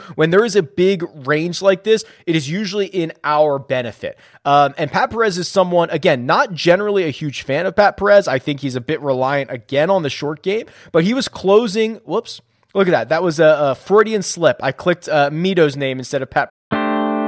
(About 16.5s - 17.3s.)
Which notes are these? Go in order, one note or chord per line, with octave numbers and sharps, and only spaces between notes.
A3 D4 G4 C5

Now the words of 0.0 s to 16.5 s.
When there is a big range like this, it is usually in our benefit. Um, and Pat Perez is someone, again, not generally a huge fan of Pat Perez. I think he's a bit reliant again on the short game, but he was closing, whoops Look at that. That was a, a Freudian slip. I clicked uh, Mito's name instead of Pat